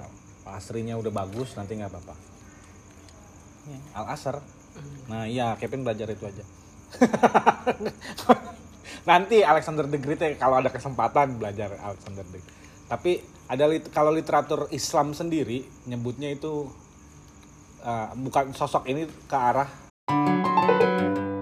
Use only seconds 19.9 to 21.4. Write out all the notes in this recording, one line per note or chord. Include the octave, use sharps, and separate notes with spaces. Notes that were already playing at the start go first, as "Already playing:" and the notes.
D3 B5
F#3
F#3 C6
A5
F#3
B4
F#3 B4
G2
G2